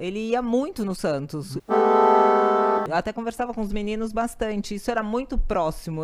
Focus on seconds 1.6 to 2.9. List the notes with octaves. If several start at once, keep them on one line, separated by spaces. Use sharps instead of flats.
G#3 A3 B3 G4 A4